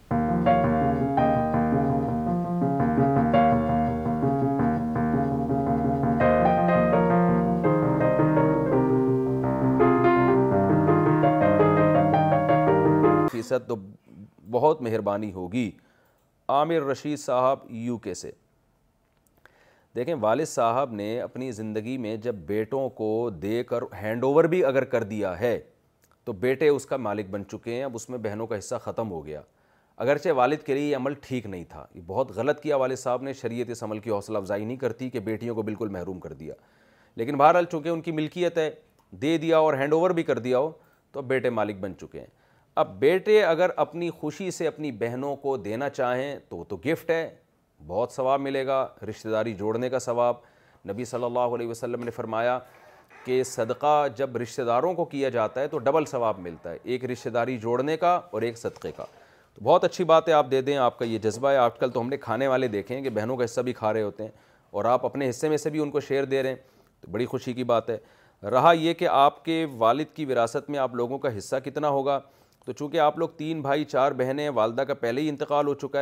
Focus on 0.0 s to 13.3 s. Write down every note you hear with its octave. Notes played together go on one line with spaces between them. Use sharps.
D#2
F3
D#2 C#5 F5
D#2
C#3
C#3
D#2 D#5 G5
D#2
D#2
C#3
D#2
D#2
F3
F3
C#3
D#2
C#3
D#2
D#2 C#5 F5
D#2
D#2
D#2
D#2
C#3
C#3
D#2
D#2
D#2
C#3
D#2
C#3
D#2
C#3
D#2
D#2 C5 D#5
F3
D#5 G5
F3
C5 D#5
D#2
F3 A#4 C#5
F3
D#2
F3
D#3 G#4 C5
C2
C2 C5 D#5
D#3
C2 A#4 C#5
D#3
C5
C3 G4 A#4
C3
C3
C2
C2
C3
C3 F4 G#4
C3
F4
C2
G4
C2
G2 G4
D#3
D#3 F4 G#4
D#3
D#3 C#5 F5
G2 C5 D#5
D#3 G#4 C5
D#3 C5 D#5
G2 C#5 F5
D#3 D#5 G5
D#3 C#5 F5
D#3 C#5 F5
G2 G4 A#4
D#3
G2 F4 G#4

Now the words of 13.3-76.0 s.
فیصد تو بہت مہربانی ہوگی عامر رشید صاحب یو کے سے دیکھیں والد صاحب نے اپنی زندگی میں جب بیٹوں کو دے کر ہینڈ اوور بھی اگر کر دیا ہے تو بیٹے اس کا مالک بن چکے ہیں اب اس میں بہنوں کا حصہ ختم ہو گیا اگرچہ والد کے لیے یہ عمل ٹھیک نہیں تھا یہ بہت غلط کیا والد صاحب نے شریعت اس عمل کی حوصلہ افزائی نہیں کرتی کہ بیٹیوں کو بالکل محروم کر دیا لیکن بہرحال چونکہ ان کی ملکیت ہے دے دیا اور ہینڈ اوور بھی کر دیا ہو تو اب بیٹے مالک بن چکے ہیں اب بیٹے اگر اپنی خوشی سے اپنی بہنوں کو دینا چاہیں تو وہ تو گفٹ ہے بہت ثواب ملے گا رشتہ داری جوڑنے کا ثواب نبی صلی اللہ علیہ وسلم نے فرمایا کہ صدقہ جب رشتہ داروں کو کیا جاتا ہے تو ڈبل ثواب ملتا ہے ایک رشتہ داری جوڑنے کا اور ایک صدقے کا تو بہت اچھی بات ہے آپ دے دیں آپ کا یہ جذبہ ہے آج کل تو ہم نے کھانے والے دیکھے ہیں کہ بہنوں کا حصہ بھی کھا رہے ہوتے ہیں اور آپ اپنے حصے میں سے بھی ان کو شیئر دے رہے ہیں تو بڑی خوشی کی بات ہے رہا یہ کہ آپ کے والد کی وراثت میں آپ لوگوں کا حصہ کتنا ہوگا تو چونکہ آپ لوگ تین بھائی چار بہنیں والدہ کا پہلے ہی انتقال ہو چکا